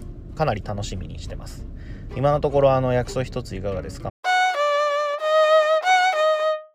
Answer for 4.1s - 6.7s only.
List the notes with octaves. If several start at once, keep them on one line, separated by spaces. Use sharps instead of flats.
F#5
D5
D#5
F#5
D#5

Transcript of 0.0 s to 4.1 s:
かなり楽しみにしてます。今のところ、あの、薬草一ついかがですか？